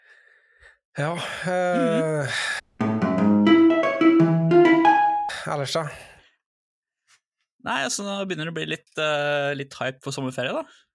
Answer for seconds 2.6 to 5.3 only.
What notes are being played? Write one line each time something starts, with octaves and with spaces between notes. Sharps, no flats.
A2
F#2
G#2
E4
E5
C#5
E4
E3
F4
E4
G#5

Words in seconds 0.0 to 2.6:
Ja øh,